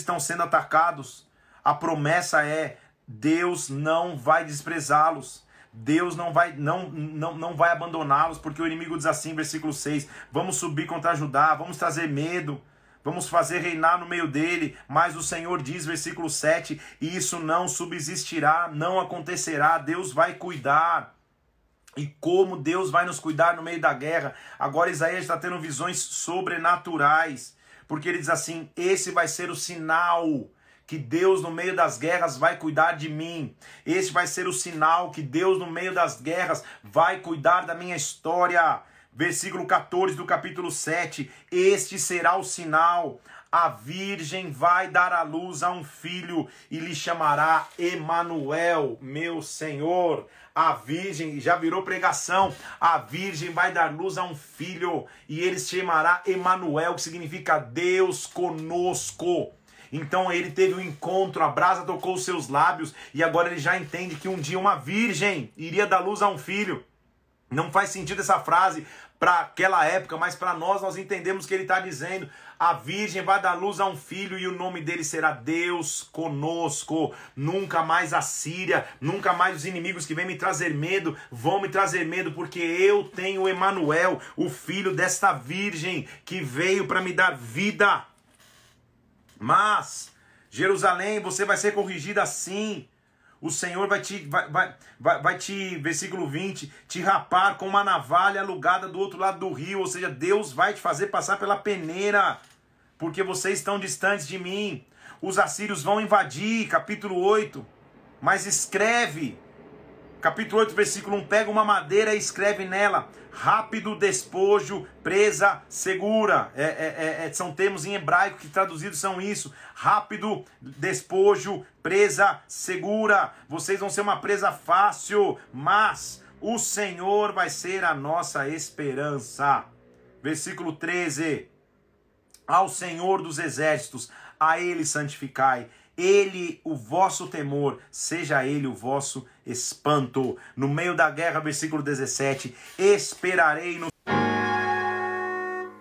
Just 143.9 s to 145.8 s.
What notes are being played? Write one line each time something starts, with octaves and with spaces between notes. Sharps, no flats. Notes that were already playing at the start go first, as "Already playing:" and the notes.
D#2 G#2 D#3 F#4 G#5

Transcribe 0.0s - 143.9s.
estão sendo atacados, a promessa é: Deus não vai desprezá-los. Deus não vai não, não, não vai abandoná-los, porque o inimigo diz assim, versículo 6: Vamos subir contra Judá, vamos trazer medo, vamos fazer reinar no meio dele. Mas o Senhor diz, versículo 7: Isso não subsistirá, não acontecerá, Deus vai cuidar e como Deus vai nos cuidar no meio da guerra. Agora Isaías está tendo visões sobrenaturais, porque ele diz assim: esse vai ser o sinal que Deus no meio das guerras vai cuidar de mim. Esse vai ser o sinal que Deus no meio das guerras vai cuidar da minha história. Versículo 14 do capítulo 7: Este será o sinal a virgem vai dar à luz a um filho e lhe chamará Emanuel, meu Senhor. A virgem já virou pregação. A virgem vai dar luz a um filho e ele se chamará Emanuel, que significa Deus conosco. Então ele teve um encontro, a brasa tocou os seus lábios e agora ele já entende que um dia uma virgem iria dar luz a um filho. Não faz sentido essa frase para aquela época, mas para nós nós entendemos que ele está dizendo: a virgem vai dar luz a um filho e o nome dele será Deus conosco. Nunca mais a Síria, nunca mais os inimigos que vêm me trazer medo vão me trazer medo, porque eu tenho Emanuel, o filho desta virgem que veio para me dar vida. Mas Jerusalém, você vai ser corrigida assim. O Senhor vai te, vai, vai, vai, te, versículo 20, te rapar com uma navalha alugada do outro lado do rio. Ou seja, Deus vai te fazer passar pela peneira, porque vocês estão distantes de mim. Os assírios vão invadir, capítulo 8. Mas escreve, capítulo 8, versículo 1, pega uma madeira e escreve nela, rápido despojo, presa segura. É, é, é, é, são termos em hebraico que traduzidos são isso. Rápido despojo, presa segura. Vocês vão ser uma presa fácil, mas o Senhor vai ser a nossa esperança. Versículo 13. Ao Senhor dos exércitos, a ele santificai ele o vosso temor, seja ele o vosso espanto. No meio da guerra, versículo 17: Esperarei no